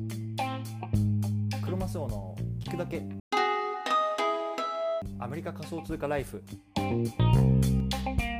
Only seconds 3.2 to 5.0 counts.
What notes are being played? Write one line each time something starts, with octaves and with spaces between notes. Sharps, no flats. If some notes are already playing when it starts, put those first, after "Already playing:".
F#4 G#4
D#5 D#6
E4 G#4
E5